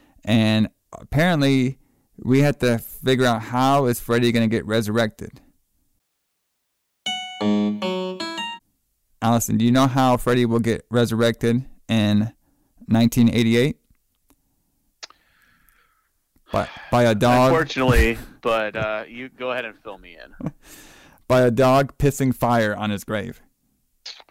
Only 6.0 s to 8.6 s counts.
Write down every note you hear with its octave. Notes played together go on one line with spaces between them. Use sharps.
F#5
G#2
F#3
E4
A#5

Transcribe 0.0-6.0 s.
And apparently, we had to figure out how is Freddy going to get resurrected.